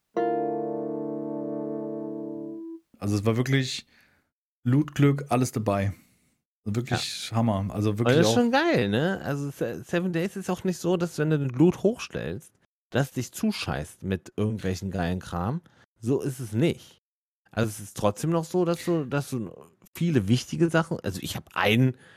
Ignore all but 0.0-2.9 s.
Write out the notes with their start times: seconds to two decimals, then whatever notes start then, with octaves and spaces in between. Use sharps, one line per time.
0.17 D3 A3 D4 E4 F4 A#4